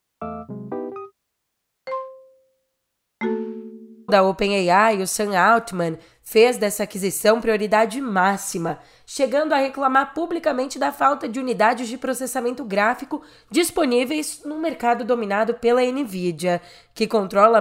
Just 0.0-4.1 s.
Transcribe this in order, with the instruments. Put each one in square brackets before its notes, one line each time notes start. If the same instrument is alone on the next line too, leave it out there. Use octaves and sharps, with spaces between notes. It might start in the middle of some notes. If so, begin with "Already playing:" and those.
[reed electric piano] E2 A3 D#5 F5 D6 E6
C3 F#3 G#3
B3 D#4 E4 G4 B4
G4 D#6
[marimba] C5 C6
A3 A#3 F#4 A4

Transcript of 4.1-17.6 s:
da OpenAI, o Sam Altman, fez dessa aquisição prioridade máxima, chegando a reclamar publicamente da falta de unidades de processamento gráfico disponíveis no mercado dominado pela Nvidia, que controla